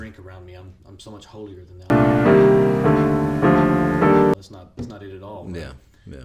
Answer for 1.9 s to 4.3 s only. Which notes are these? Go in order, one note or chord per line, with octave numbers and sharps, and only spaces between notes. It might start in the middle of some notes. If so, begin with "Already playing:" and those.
Already playing: C2 A#2 A3 D4 F4
C3 D#3 G3 A#3
D#2 D3 A3
D#2 D3 F3 A3
D#3 G3 A#3 D4 A4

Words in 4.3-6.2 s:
That's not, that's not it at all. Yeah. Yeah.